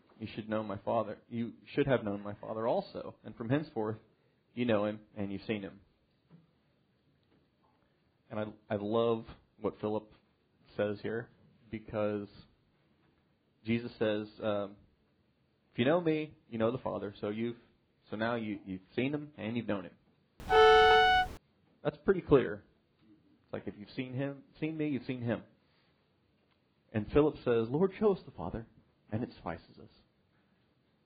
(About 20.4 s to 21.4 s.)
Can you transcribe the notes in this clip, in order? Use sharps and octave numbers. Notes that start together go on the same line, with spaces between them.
A4 F#5